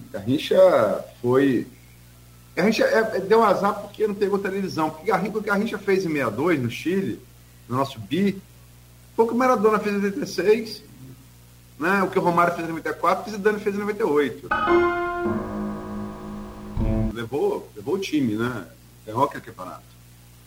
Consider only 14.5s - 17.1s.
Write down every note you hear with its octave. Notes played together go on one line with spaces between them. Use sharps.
G#5 D#6 F#6
F4 C6
G#1
D#1 A2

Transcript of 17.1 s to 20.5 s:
Levou, levou o time, né? Ganhou aquele campeonato.